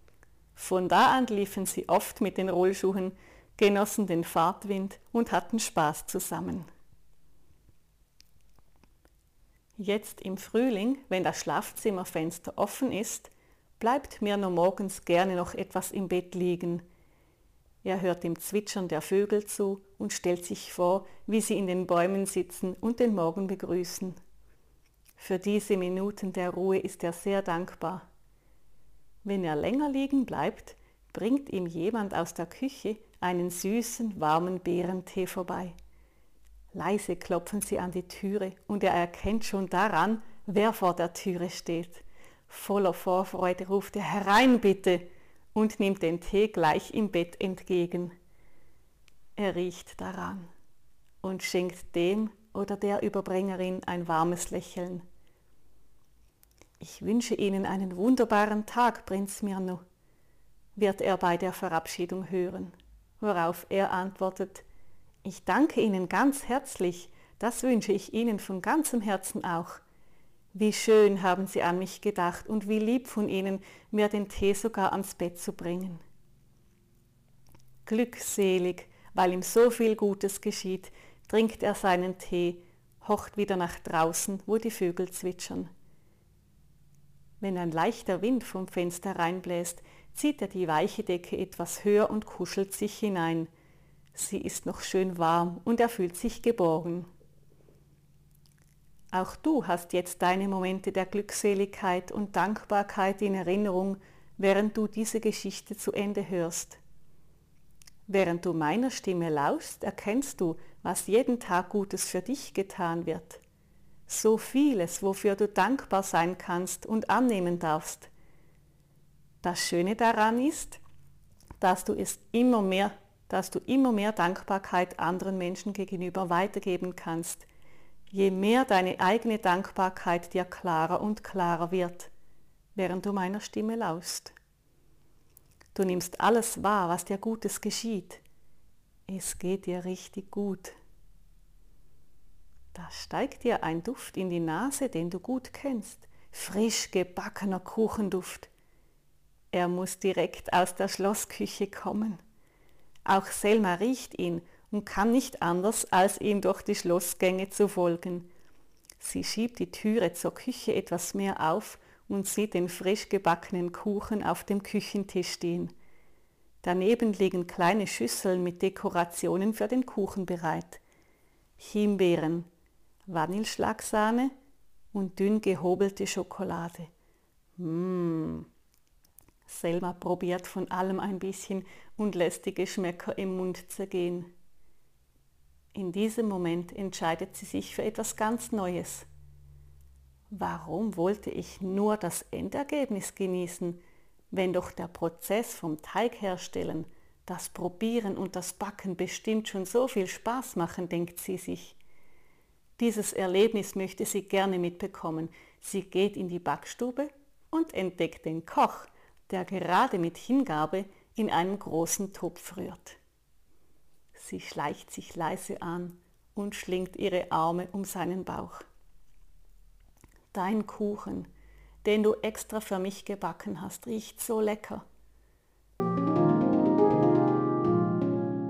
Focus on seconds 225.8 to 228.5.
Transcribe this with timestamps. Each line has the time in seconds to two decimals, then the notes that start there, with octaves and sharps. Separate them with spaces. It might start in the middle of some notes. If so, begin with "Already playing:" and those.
Already playing: A#2 F3 A#3 G4
225.97 C#4
226.07 D#4
226.16 D#3 G#3 F4
226.29 A#3
226.41 C4
226.53 D#4
226.66 G4
226.78 G#4
226.91 C3 D#3 A#3 D#4
227.03 F4
227.15 G4
227.28 G4
227.65 A#2 F3 G#3 F4
228.02 C#4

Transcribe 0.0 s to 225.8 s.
Von da an liefen sie oft mit den Rollschuhen, genossen den Fahrtwind und hatten Spaß zusammen. Jetzt im Frühling, wenn das Schlafzimmerfenster offen ist, bleibt mir nur morgens gerne noch etwas im Bett liegen. Er hört dem Zwitschern der Vögel zu und stellt sich vor, wie sie in den Bäumen sitzen und den Morgen begrüßen. Für diese Minuten der Ruhe ist er sehr dankbar. Wenn er länger liegen bleibt, bringt ihm jemand aus der Küche einen süßen, warmen Beerentee vorbei. Leise klopfen sie an die Türe und er erkennt schon daran, wer vor der Türe steht. Voller Vorfreude ruft er herein bitte und nimmt den Tee gleich im Bett entgegen. Er riecht daran und schenkt dem oder der Überbringerin ein warmes Lächeln. Ich wünsche Ihnen einen wunderbaren Tag, Prinz Mirno, wird er bei der Verabschiedung hören, worauf er antwortet, ich danke Ihnen ganz herzlich, das wünsche ich Ihnen von ganzem Herzen auch. Wie schön haben Sie an mich gedacht und wie lieb von Ihnen, mir den Tee sogar ans Bett zu bringen. Glückselig, weil ihm so viel Gutes geschieht, trinkt er seinen Tee, hocht wieder nach draußen, wo die Vögel zwitschern. Wenn ein leichter Wind vom Fenster reinbläst, zieht er die weiche Decke etwas höher und kuschelt sich hinein. Sie ist noch schön warm und er fühlt sich geborgen. Auch du hast jetzt deine Momente der Glückseligkeit und Dankbarkeit in Erinnerung, während du diese Geschichte zu Ende hörst. Während du meiner Stimme lauschst, erkennst du, was jeden Tag Gutes für dich getan wird. So vieles, wofür du dankbar sein kannst und annehmen darfst. Das Schöne daran ist, dass du es immer mehr, dass du immer mehr Dankbarkeit anderen Menschen gegenüber weitergeben kannst. Je mehr deine eigene Dankbarkeit dir klarer und klarer wird, während du meiner Stimme lauschst. Du nimmst alles wahr, was dir Gutes geschieht. Es geht dir richtig gut. Da steigt dir ein Duft in die Nase, den du gut kennst. Frisch gebackener Kuchenduft. Er muss direkt aus der Schlossküche kommen. Auch Selma riecht ihn und kann nicht anders, als ihm durch die Schlossgänge zu folgen. Sie schiebt die Türe zur Küche etwas mehr auf und sieht den frisch gebackenen Kuchen auf dem Küchentisch stehen. Daneben liegen kleine Schüsseln mit Dekorationen für den Kuchen bereit. Himbeeren, Vanilleschlagsahne und dünn gehobelte Schokolade. Mmh. Selma probiert von allem ein bisschen und lässt die Geschmäcker im Mund zergehen. In diesem Moment entscheidet sie sich für etwas ganz Neues. Warum wollte ich nur das Endergebnis genießen, wenn doch der Prozess vom Teig herstellen, das Probieren und das Backen bestimmt schon so viel Spaß machen, denkt sie sich. Dieses Erlebnis möchte sie gerne mitbekommen. Sie geht in die Backstube und entdeckt den Koch, der gerade mit Hingabe in einem großen Topf rührt. Sie schleicht sich leise an und schlingt ihre Arme um seinen Bauch dein Kuchen, den du extra für mich gebacken hast, riecht so lecker.